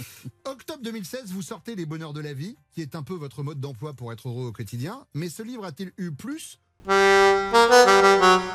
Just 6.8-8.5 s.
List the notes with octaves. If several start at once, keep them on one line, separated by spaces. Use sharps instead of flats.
G3
A#3
B3
G3
G3
F#3